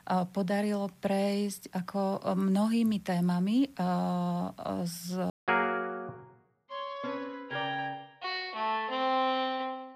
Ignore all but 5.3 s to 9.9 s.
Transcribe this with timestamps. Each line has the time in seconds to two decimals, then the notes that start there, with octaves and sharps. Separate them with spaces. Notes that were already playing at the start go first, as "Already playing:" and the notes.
5.48 F#3 A#3 F#4 G#4 A#4
6.70 C#5 C6
7.03 C4 C#4 B4 C5
7.50 C#3 A#4 D5 G5 A#5 G#6
8.22 F#4
8.55 A3
8.90 C4